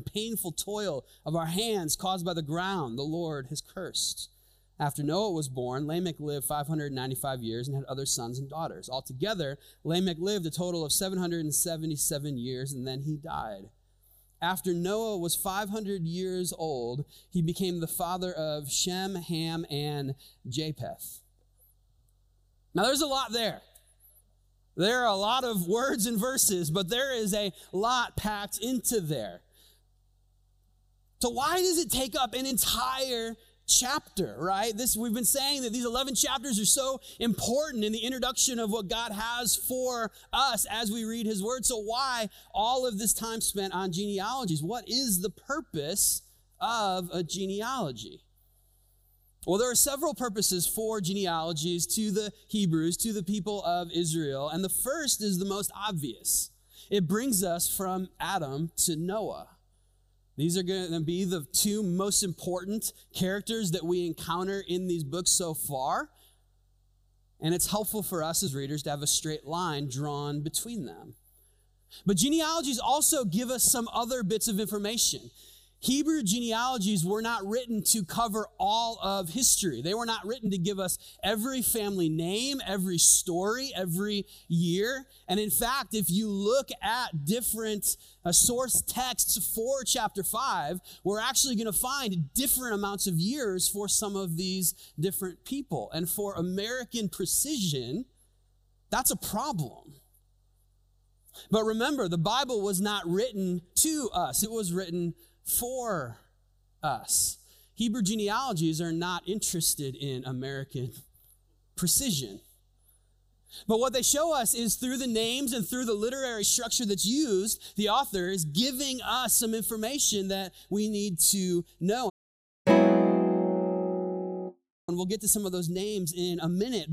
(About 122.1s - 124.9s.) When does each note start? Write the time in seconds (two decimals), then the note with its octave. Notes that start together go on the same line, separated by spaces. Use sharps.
122.67 F#3 G#3 B3 C4 E4 F#4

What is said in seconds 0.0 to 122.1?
painful toil of our hands caused by the ground the Lord has cursed. After Noah was born, Lamech lived 595 years and had other sons and daughters. Altogether, Lamech lived a total of 777 years and then he died. After Noah was 500 years old, he became the father of Shem, Ham, and Japheth. Now, there's a lot there. There are a lot of words and verses, but there is a lot packed into there. So, why does it take up an entire chapter, right? This we've been saying that these 11 chapters are so important in the introduction of what God has for us as we read his word. So why all of this time spent on genealogies? What is the purpose of a genealogy? Well, there are several purposes for genealogies to the Hebrews, to the people of Israel, and the first is the most obvious. It brings us from Adam to Noah. These are going to be the two most important characters that we encounter in these books so far. And it's helpful for us as readers to have a straight line drawn between them. But genealogies also give us some other bits of information. Hebrew genealogies were not written to cover all of history. They were not written to give us every family name, every story, every year. And in fact, if you look at different uh, source texts for chapter 5, we're actually going to find different amounts of years for some of these different people. And for American precision, that's a problem. But remember, the Bible was not written to us, it was written for us. Hebrew genealogies are not interested in American precision. But what they show us is through the names and through the literary structure that's used, the author is giving us some information that we need to know.